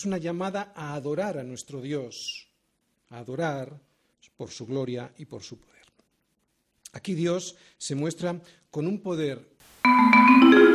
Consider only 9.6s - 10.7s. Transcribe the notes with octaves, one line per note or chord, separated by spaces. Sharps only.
B3
A3
B3
C4
E4
G#4
F4